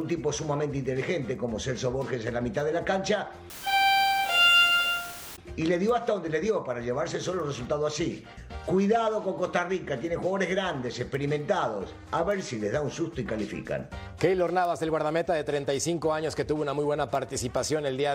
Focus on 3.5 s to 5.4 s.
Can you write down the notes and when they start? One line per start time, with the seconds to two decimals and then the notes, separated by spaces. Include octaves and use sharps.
3.64 G5
4.26 F5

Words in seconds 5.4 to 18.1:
y le dio hasta donde le dio para llevarse solo el resultado así. Cuidado con Costa Rica, tiene jugadores grandes, experimentados, a ver si les da un susto y califican. Keylor Navas, el guardameta de 35 años que tuvo una muy buena participación el día